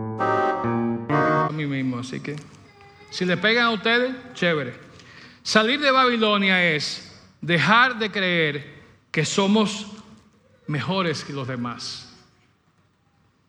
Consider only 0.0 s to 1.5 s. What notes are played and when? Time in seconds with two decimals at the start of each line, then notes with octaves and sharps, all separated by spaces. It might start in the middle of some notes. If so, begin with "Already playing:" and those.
Already playing: A2
0.19 F#3 C4 D#4 G4
0.64 A#2
1.10 D3 A#3 D#4 F#4
1.25 D#3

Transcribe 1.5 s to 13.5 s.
a mí mismo, así que si le pegan a ustedes, chévere. Salir de Babilonia es dejar de creer que somos mejores que los demás.